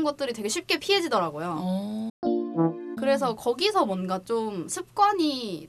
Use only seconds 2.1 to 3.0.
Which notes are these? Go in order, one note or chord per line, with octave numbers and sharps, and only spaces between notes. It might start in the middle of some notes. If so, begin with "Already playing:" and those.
A#3 D4 F4
E3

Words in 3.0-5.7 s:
그래서 거기서 뭔가 좀 습관이